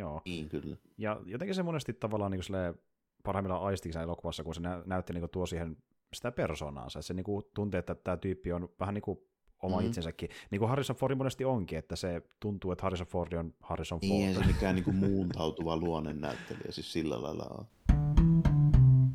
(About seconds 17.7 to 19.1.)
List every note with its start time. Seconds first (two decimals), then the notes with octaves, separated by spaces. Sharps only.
17.89 D3
18.17 E3
18.45 D3
18.74 C3